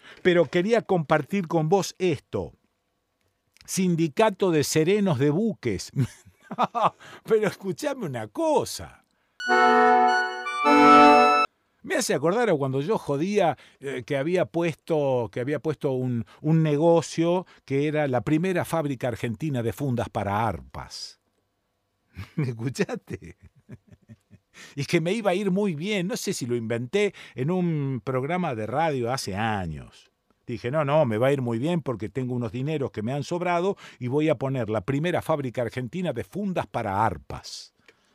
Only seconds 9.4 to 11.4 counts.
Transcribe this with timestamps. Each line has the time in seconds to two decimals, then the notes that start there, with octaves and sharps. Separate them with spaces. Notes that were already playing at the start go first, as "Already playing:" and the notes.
Already playing: F#6
9.49 B3 F#4 A4
10.07 F#6
10.46 D6
10.65 B3 D4 A4 E6